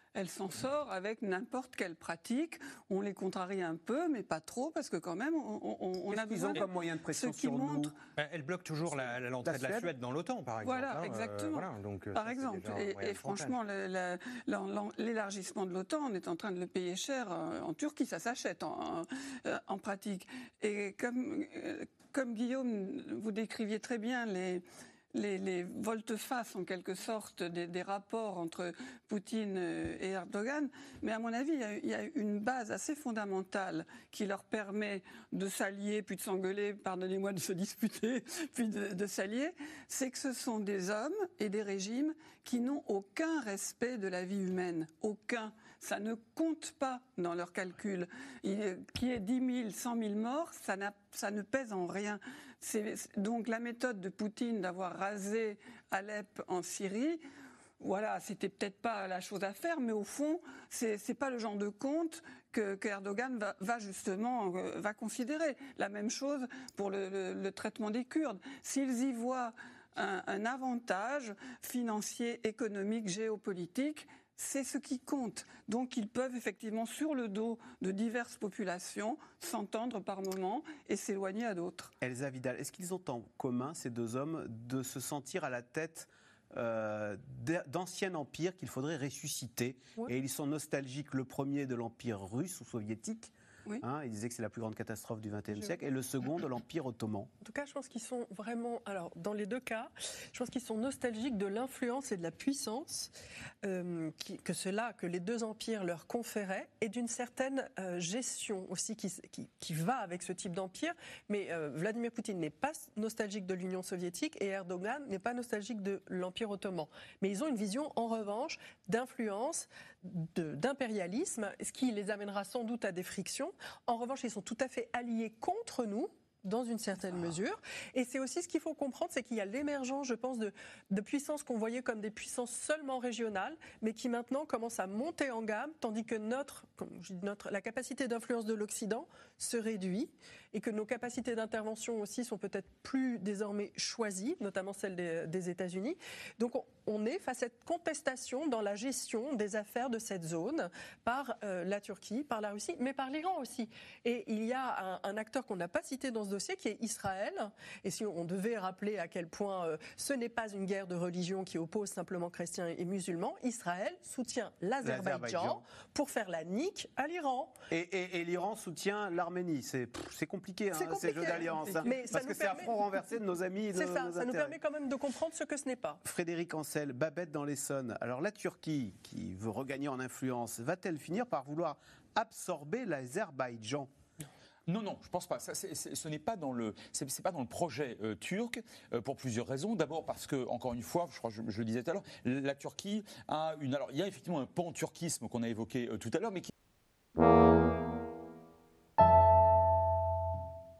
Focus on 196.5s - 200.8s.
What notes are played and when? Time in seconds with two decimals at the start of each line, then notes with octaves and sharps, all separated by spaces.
197.17 E2 A#3
198.98 F2 E5 A5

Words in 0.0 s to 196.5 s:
elle s'en sort avec n'importe quelle pratique. On les contrarie un peu, mais pas trop, parce que quand même, on, a besoin. Ils ont comme moyen de pression sur nous ben, Elle bloque toujours l'entrée de la Suède dans l'OTAN, par exemple. Voilà, hein, euh, exactement. donc, euh, par exemple. Et, franchement, l'élargissement de l'OTAN, on est en train de le payer cher euh, en Turquie, ça s'achète en, en, pratique. Et comme, comme Guillaume, vous décriviez très bien les les, volte-face en quelque sorte des, rapports entre Poutine et Erdogan, mais à mon avis, il y, a, une base assez fondamentale qui leur permet de s'allier, puis de s'engueuler, pardonnez-moi de se disputer, puis de, s'allier, c'est que ce sont des hommes et des régimes qui n'ont aucun respect de la vie humaine, aucun. Ça ne compte pas dans leurs calculs. Qui est 10 000, 100 000 morts, ça, ça ne pèse en rien. donc la méthode de Poutine d'avoir rasé Alep en Syrie, voilà, c'était peut-être pas la chose à faire, mais au fond, c'est n'est pas le genre de compte que, Erdogan va, justement euh, va considérer. La même chose pour le, traitement des Kurdes. S'ils y voient un avantage financier, économique, géopolitique, c'est ce qui compte. Donc ils peuvent effectivement, sur le dos de diverses populations, s'entendre par moments et s'éloigner à d'autres. Elsa Vidal, est-ce qu'ils ont en commun, ces deux hommes, de se sentir à la tête euh, d'anciens empires qu'il faudrait ressusciter? Et ils sont nostalgiques, le premier de l'empire russe ou soviétique, Hein, il disait que c'est la plus grande catastrophe du XXe siècle. Et le second de l'Empire ottoman. En tout cas, je pense qu'ils sont vraiment. Alors, dans les deux cas, je pense qu'ils sont nostalgiques de l'influence et de la puissance euh, que cela, que les deux empires leur conféraient, et d'une certaine euh, gestion aussi qui, qui, va avec ce type d'empire. Mais euh, Vladimir Poutine n'est pas nostalgique de l'Union soviétique et Erdogan n'est pas nostalgique de l'Empire ottoman. Mais ils ont une vision, en revanche, d'influence, d'impérialisme, ce qui les amènera sans doute à des frictions. En revanche, ils sont tout à fait alliés contre nous dans une certaine mesure. Et c'est aussi ce qu'il faut comprendre, c'est qu'il y a l'émergence, je pense, de, de puissances qu'on voyait comme des puissances seulement régionales, mais qui maintenant commencent à monter en gamme, tandis que notre, comme je dis, notre la capacité d'influence de l'Occident se réduit et que nos capacités d'intervention aussi sont peut-être plus désormais choisies, notamment celles des, des États-Unis. Donc on, est face à cette contestation dans la gestion des affaires de cette zone par euh, la Turquie, par la Russie, mais par l'Iran aussi. Et il y a un, un acteur qu'on n'a pas cité dans ce dossier qui est Israël. Et si on devait rappeler à quel point euh, ce n'est pas une guerre de religion qui oppose simplement chrétiens et musulmans, Israël soutient l'Azerbaïdjan pour faire la nique à l'Iran. Et, l'Iran soutient l'Arménie. C'est compliqué, hein, ces jeux d'alliance. Hein. parce que c'est un front renversé de nos amis. C'est ça, ça nous permet quand même de comprendre ce que ce n'est pas. Frédéric Ancel, Babette dans l'Essonne. Alors la Turquie, qui veut regagner en influence, va-t-elle finir par vouloir absorber l'Azerbaïdjan? Non, non, je pense pas. Ça, ce n'est pas dans le, c'est pas dans le projet euh, turc euh, pour plusieurs raisons. D'abord parce que, encore une fois, je crois, je, je, le disais tout à l'heure, la Turquie a une. Alors, il y a effectivement un pan-turquisme qu'on a évoqué tout à l'heure, mais qui